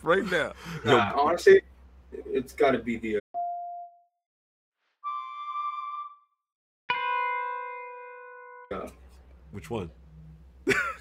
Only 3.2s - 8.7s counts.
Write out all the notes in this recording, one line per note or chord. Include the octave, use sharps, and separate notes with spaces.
F5
C6 D6
B4 C5